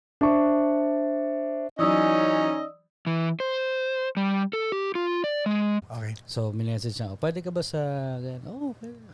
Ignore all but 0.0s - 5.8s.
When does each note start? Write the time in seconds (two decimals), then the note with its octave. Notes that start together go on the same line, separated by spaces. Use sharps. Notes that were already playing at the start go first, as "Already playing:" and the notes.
0.21 D4 C5 E5 C#6
1.79 E3 F#3 C#4 D#4 D5 D#5 D#6 E6
3.07 E3
3.40 C5
4.17 G3
4.53 A4
4.72 G4
4.95 F4
5.24 D5
5.46 G#3